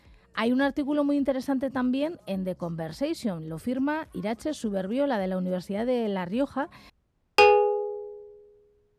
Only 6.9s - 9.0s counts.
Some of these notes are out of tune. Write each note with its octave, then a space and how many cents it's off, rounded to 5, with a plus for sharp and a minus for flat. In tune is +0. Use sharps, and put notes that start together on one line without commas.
G#4 +0 B4 +0 G#5 +0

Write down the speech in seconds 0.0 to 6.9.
Hay un artículo muy interesante también en The Conversation, lo firma Irache Suberbiola de la Universidad de La Rioja